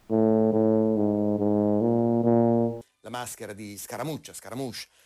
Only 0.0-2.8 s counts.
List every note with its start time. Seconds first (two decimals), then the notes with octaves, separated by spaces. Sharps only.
0.11 A2
0.53 A2
0.97 G#2
1.39 G#2
1.81 A#2
2.24 A#2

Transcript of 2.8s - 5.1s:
la maschera di Scaramuccia, Scaramouche,